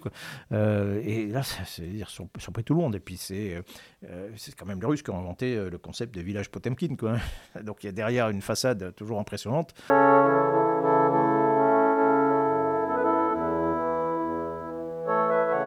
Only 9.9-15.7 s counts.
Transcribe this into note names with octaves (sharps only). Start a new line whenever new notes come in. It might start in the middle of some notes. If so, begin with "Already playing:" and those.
Already playing: C#3 C#4 A4 C#5
E3 E4 A4
E4 A4
C#3
E4 A4
A3 E4 A4
C#4
C#3
F#2
B3 A4
B4
E4 A4
E2 E4
E3
E2
E3
A3 A4 C#5
B4 E5
C#3 C#5 F#5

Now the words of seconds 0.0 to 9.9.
Quoi. et là, c'est surpris tout le monde. Et puis c'est c'est quand même les Russes qui ont inventé le concept de village Potemkin. Quoi. Donc il y a derrière une façade toujours impressionnante